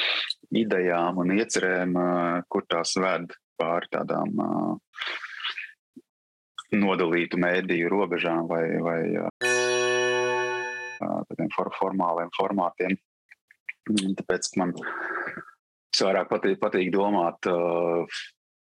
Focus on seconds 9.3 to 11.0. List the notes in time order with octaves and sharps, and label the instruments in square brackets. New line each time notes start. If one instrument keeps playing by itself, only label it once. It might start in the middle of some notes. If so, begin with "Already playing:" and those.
[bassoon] B2 [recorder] F#4 [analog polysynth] A5 F#6 G#6 [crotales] A6 D#7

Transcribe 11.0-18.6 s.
tādiem for formāliem formātiem. Tāpēc man vairāk patīk, patīk domāt